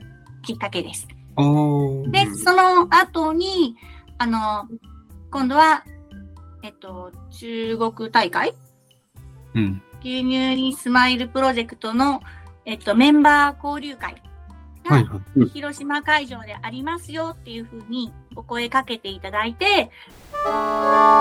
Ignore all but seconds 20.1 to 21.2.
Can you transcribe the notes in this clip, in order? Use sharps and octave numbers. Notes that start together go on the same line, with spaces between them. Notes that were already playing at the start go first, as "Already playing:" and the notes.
D5
A3 D4 G#4 E5
C#5
D5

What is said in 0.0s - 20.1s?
きっかけです。で、その後に、あの、今度は、えっと、中国大会？うん。牛乳にスマイルプロジェクトの、えっと、メンバー交流会が。広島会場でありますよっていうふうにお声かけていただいて、